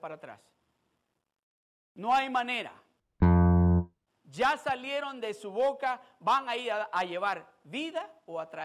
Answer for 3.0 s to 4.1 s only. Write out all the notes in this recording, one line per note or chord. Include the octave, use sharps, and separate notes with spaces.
F2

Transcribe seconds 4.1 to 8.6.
Ya salieron de su boca, van a ir a, llevar vida o a,